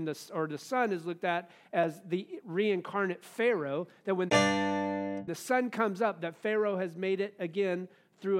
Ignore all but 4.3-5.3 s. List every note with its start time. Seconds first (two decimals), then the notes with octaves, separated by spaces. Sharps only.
4.31 G2 D4 D5